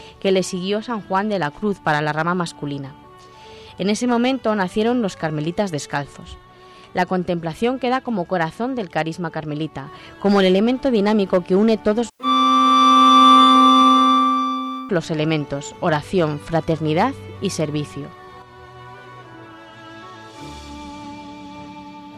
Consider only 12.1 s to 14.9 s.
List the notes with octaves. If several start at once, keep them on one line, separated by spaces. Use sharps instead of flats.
C4 D6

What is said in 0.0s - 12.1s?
que le siguió San Juan de la Cruz para la rama masculina. En ese momento nacieron los carmelitas descalzos. La contemplación queda como corazón del carisma carmelita, como el elemento dinámico que une todos